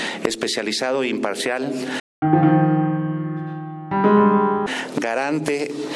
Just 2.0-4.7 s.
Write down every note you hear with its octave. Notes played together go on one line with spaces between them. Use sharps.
D#3
F3
D#3
G3
G#3
G3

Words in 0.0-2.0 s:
especializado e imparcial,